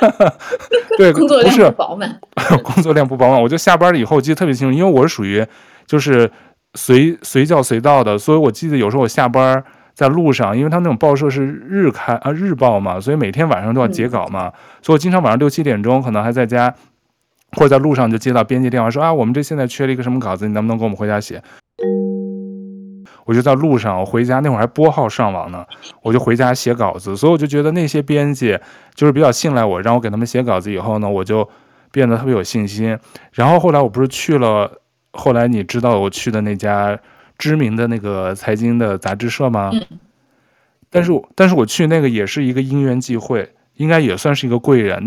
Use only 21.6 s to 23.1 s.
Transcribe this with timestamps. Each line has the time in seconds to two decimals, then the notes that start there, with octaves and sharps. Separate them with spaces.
21.79 G3 F#4 A#4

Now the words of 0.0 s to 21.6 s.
对，工作量不饱满。工作量不饱满，我就下班了以后，我记得特别清楚，因为我是属于就是随随叫随到的，所以我记得有时候我下班在路上，因为他那种报社是日刊啊日报嘛，所以每天晚上都要截稿嘛，嗯、所以我经常晚上六七点钟可能还在家。或者在路上就接到编辑电话说啊，我们这现在缺了一个什么稿子，你能不能给我们回家写？